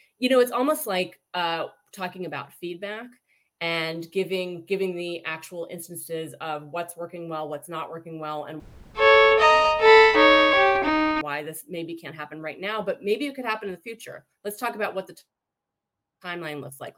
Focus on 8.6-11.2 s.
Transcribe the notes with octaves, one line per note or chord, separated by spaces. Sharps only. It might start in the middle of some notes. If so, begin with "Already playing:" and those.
A4 C#5
D#5 A#5
A4 B5
D#4 C#5
G4
D#4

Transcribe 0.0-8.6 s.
you know, it's almost like uh, talking about feedback and giving giving the actual instances of what's working well, what's not working well, and